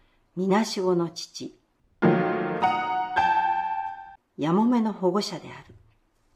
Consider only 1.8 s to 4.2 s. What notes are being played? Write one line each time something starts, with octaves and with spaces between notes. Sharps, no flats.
D#3 F3 F#3 A3 A#3 F4
F#5 A#5 D#6
G5 A5 G6 G#6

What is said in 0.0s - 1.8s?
みなしごの父、